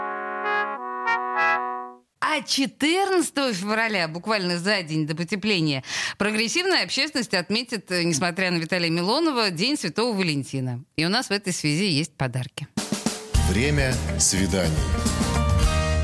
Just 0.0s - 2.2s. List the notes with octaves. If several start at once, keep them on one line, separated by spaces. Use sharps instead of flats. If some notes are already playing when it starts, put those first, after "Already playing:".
Already playing: G#3 C#4 F#4
G#4
B3 F#4
A#4
E5 G#5